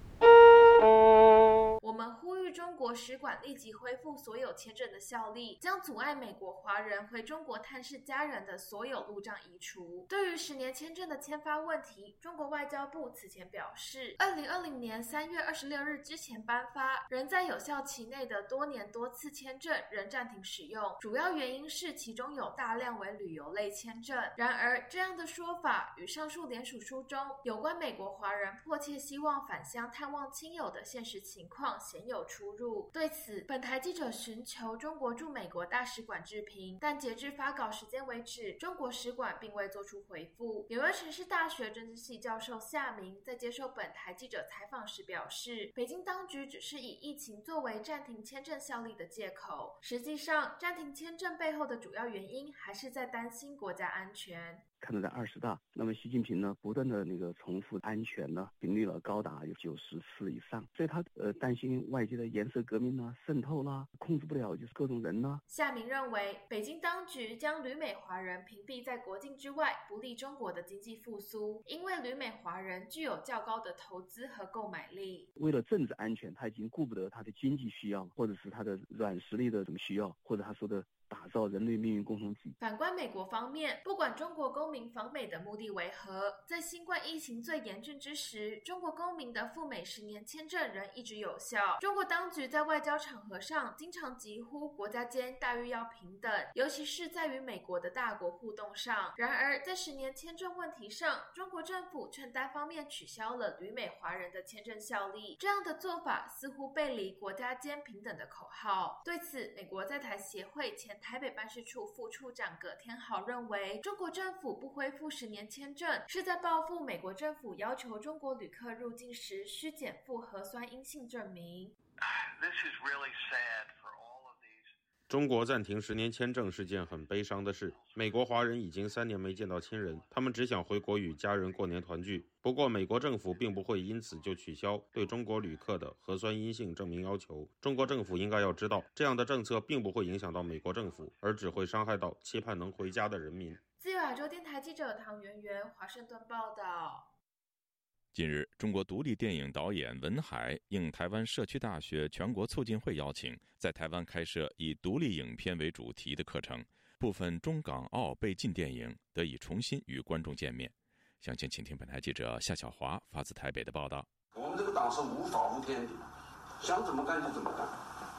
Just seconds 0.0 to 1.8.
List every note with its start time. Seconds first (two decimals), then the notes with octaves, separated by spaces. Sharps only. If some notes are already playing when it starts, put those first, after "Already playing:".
0.22 A#4
0.82 A3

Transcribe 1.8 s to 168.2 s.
我们呼吁中国使馆立即恢复所有签证的效力，将阻碍美国华人回中国探视家人的所有路障移除。对于十年签证的签发问题，中国外交部此前表示，二零二零年三月二十六日之前颁发仍在有效期内的多年多次签证仍暂停使用。主要原因是其中有大量为旅游类签证。然而，这样的说法与上述联署书中有关美国华人迫切希望返乡探望亲友的现实情况鲜有出入。对此，本台记者寻求中国驻美国大使馆置评，但截至发稿时间为止，中国使馆并未作出回复。纽约城市大学政治系教授夏明在接受本台记者采访时表示，北京当局只是以疫情作为暂停签证效力的借口，实际上暂停。签证背后的主要原因还是在担心国家安全。看到在二十大，那么习近平呢，不断的那个重复安全呢，频率了高达有九十次以上，所以他呃担心外界的颜色革命呢渗透啦，控制不了就是各种人呢。夏明认为，北京当局将旅美华人屏蔽在国境之外，不利中国的经济复苏，因为旅美华人具有较高的投资和购买力。为了政治安全，他已经顾不得他的经济需要，或者是他的软实力的什么需要，或者他说的。打造人类命运共同体。反观美国方面，不管中国公民访美的目的为何，在新冠疫情最严峻之时，中国公民的赴美十年签证仍一直有效。中国当局在外交场合上经常疾呼国家间待遇要平等，尤其是在与美国的大国互动上。然而，在十年签证问题上，中国政府却单方面取消了旅美华人的签证效力。这样的做法似乎背离国家间平等的口号。对此，美国在台协会前。台北办事处副处长葛天豪认为，中国政府不恢复十年签证，是在报复美国政府要求中国旅客入境时需检附核酸阴性证明。中国暂停十年签证是件很悲伤的事。美国华人已经三年没见到亲人，他们只想回国与家人过年团聚。不过，美国政府并不会因此就取消对中国旅客的核酸阴性证明要求。中国政府应该要知道，这样的政策并不会影响到美国政府，而只会伤害到期盼能回家的人民。自由亚洲电台记者唐媛媛华盛顿报道。近日，中国独立电影导演文海应台湾社区大学全国促进会邀请，在台湾开设以独立影片为主题的课程，部分中港澳被禁电影得以重新与观众见面。详情，请听本台记者夏小华发自台北的报道。我们这个党是无法无天的，想怎么干就怎么干，